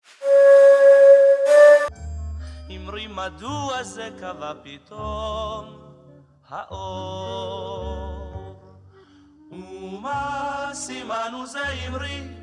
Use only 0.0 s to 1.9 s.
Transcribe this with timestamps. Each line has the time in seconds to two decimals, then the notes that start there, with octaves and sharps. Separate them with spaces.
0.22 C#5
1.47 D5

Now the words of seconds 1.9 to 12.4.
אמרי מדוע זה קבע פתאום האור? ומה סימנו זה אמרי?